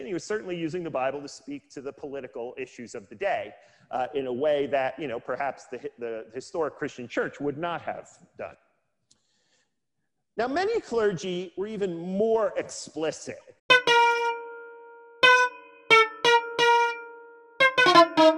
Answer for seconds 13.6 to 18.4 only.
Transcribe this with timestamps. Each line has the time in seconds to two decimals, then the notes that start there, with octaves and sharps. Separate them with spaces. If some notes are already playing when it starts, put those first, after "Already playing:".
13.70 B4
13.87 A#4
15.23 B4
15.90 A4
16.25 A#4
16.59 A#4
17.60 C5
17.78 B4
17.86 F4
17.95 E4
18.17 D#4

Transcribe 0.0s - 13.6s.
He was certainly using the Bible to speak to the political issues of the day uh, in a way that, you know, perhaps the, the historic Christian church would not have done. Now, many clergy were even more explicit